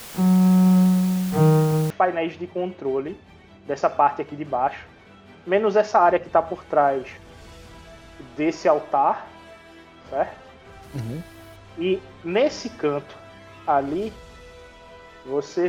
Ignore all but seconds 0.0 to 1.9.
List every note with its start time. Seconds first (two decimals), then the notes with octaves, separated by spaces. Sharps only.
0.15 F#3
1.32 D#3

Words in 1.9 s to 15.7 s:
painéis de controle dessa parte aqui de baixo, menos essa área que está por trás desse altar, certo? Uhum. E nesse canto ali, você